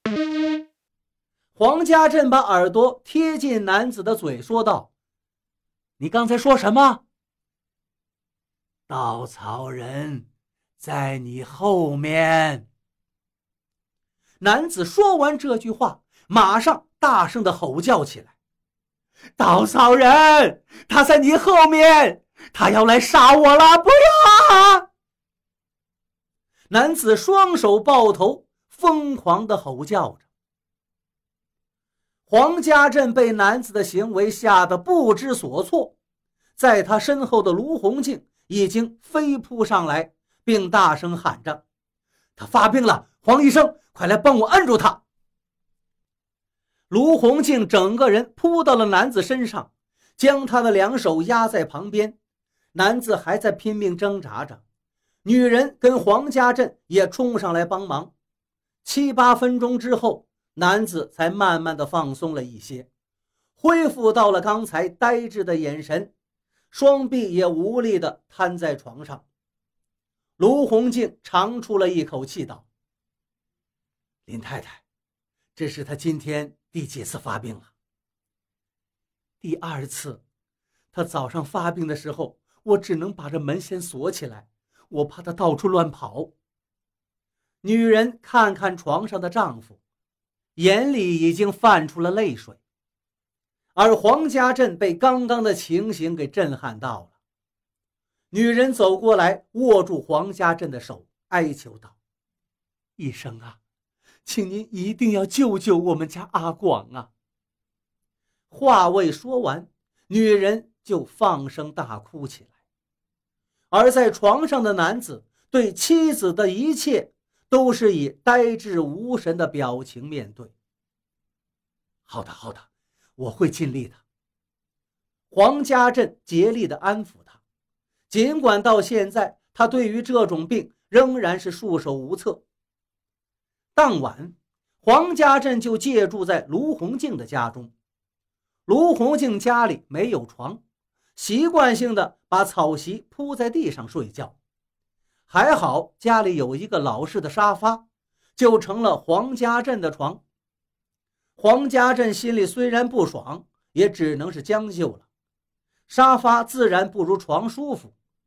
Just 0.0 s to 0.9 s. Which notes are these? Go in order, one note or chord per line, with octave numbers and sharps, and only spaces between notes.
A3
G#3
D#4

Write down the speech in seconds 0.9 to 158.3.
黄家镇把耳朵贴近男子的嘴，说道。你刚才说什么？稻草人在你后面。男子说完这句话，马上大声的吼叫起来：“稻草人，他在你后面，他要来杀我了！不要！”啊男子双手抱头，疯狂的吼叫着。黄家镇被男子的行为吓得不知所措，在他身后的卢洪静已经飞扑上来，并大声喊着：“他发病了，黄医生，快来帮我按住他！”卢洪静整个人扑到了男子身上，将他的两手压在旁边，男子还在拼命挣扎着，女人跟黄家镇也冲上来帮忙，七八分钟之后。男子才慢慢的放松了一些，恢复到了刚才呆滞的眼神，双臂也无力的瘫在床上。卢洪静长出了一口气，道：“林太太，这是他今天第几次发病了？第二次。他早上发病的时候，我只能把这门先锁起来，我怕他到处乱跑。女人看看床上的丈夫，眼里已经泛出了泪水。而黄家镇被刚刚的情形给震撼到了。女人走过来，握住黄家镇的手，哀求道：“医生啊，请您一定要救救我们家阿广啊！”话未说完，女人就放声大哭起来。而在床上的男子对妻子的一切都是以呆滞无神的表情面对。好的，好的，我会尽力的。黄家镇竭力的安抚他，尽管到现在他对于这种病仍然是束手无策。当晚，黄家镇就借住在卢洪静的家中。卢洪静家里没有床。习惯性的把草席铺在地上睡觉，还好家里有一个老式的沙发，就成了黄家镇的床。黄家镇心里虽然不爽，也只能是将就了。沙发自然不如床舒服，